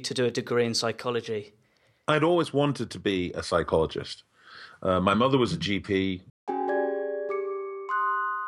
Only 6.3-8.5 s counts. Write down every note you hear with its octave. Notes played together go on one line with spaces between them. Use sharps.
C#4 F#4 G#4 G5 G#5
G4 G#4 D5 G#6
G4 D6 C#7
C6 D#6 F#6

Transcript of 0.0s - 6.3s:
to do a degree in psychology? I'd always wanted to be a psychologist. Uh, my mother was a GP.